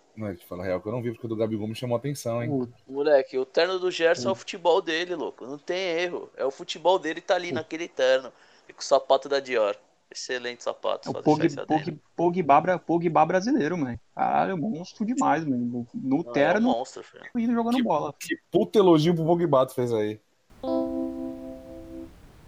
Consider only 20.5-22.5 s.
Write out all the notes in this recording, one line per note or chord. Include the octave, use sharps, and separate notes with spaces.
C4 E4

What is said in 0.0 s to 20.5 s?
Não, é de falar a real que eu não vi, porque o do Gabigol me chamou a atenção, hein? O- Moleque, o terno do Gerson é o futebol dele, louco. Não tem erro. É o futebol dele tá ali naquele terno. E com o sapato da Dior. Excelente sapato. É só o Pog. Pog, Pogba, Pogba brasileiro, mano. Caralho, monstro demais, mano. No Não, é um terno, monstro, filho. indo jogando Que- bola. Que puta elogio pro Pogba tu fez aí.